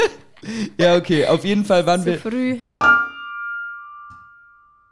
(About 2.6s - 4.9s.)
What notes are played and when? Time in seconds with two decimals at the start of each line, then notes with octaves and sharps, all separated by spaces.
2.81 D6 F6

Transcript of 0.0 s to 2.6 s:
ja, okay. Auf jeden Fall waren wir früh.